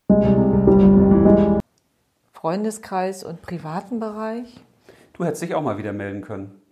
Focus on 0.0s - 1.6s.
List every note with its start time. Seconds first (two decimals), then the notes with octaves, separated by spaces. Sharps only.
0.09 C2 G#3
0.24 C2
0.38 C3
0.53 C2
0.67 G1 G3
0.82 G1
0.96 F2
1.11 E3
1.25 G3 G#3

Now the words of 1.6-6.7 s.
Freundeskreis und privaten Bereich? du hättest dich auch mal wieder melden können.